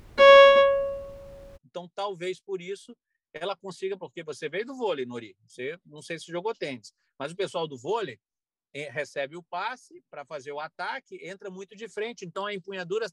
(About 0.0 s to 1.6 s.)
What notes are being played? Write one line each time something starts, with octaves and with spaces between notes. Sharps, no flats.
C#5